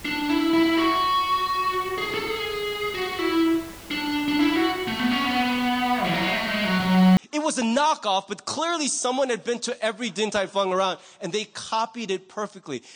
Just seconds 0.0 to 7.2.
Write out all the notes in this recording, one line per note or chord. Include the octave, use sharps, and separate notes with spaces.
D4
E4
E4
F#4
G#4
A4
G#4
F#4
E4
D4
D4
E4
F#4
A3
B3
C#4
B3
E3
F#3
G#3
A3
G#3
F#3
F#3